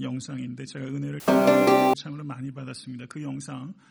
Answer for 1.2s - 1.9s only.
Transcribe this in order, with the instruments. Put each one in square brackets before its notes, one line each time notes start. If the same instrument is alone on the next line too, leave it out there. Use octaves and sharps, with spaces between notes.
[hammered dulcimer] C3 [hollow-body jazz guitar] G3
[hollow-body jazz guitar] D4
G4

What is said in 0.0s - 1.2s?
영상인데 제가 은혜를